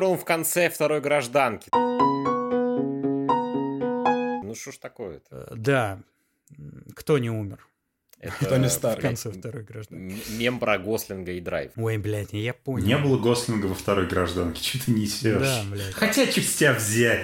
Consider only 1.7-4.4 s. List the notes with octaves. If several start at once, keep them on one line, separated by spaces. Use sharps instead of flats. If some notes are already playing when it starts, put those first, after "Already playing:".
B3 A#5
C#3 B5
B3 C#6
B3
C#3
C#3
B3 A#5
C#3
B3
B3 G#5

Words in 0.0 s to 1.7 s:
он в конце второй гражданки.